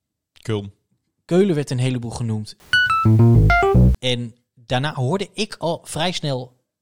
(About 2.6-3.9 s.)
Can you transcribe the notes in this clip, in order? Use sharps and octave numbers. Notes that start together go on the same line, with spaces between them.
F#6
E6
A2
A#2
G#1
F5
G4
B1